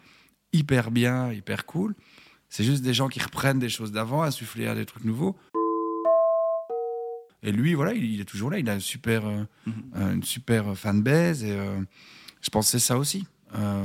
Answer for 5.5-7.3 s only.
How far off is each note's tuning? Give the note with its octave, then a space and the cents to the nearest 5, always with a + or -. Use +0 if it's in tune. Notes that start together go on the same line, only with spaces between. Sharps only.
E4 +15 A4 +10 C6 -35
E5 +0 C6 +20
A#4 +0 F#5 +0